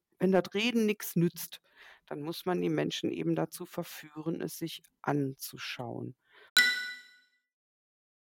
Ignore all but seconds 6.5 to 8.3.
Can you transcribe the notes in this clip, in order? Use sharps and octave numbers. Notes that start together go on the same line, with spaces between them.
F#6 B6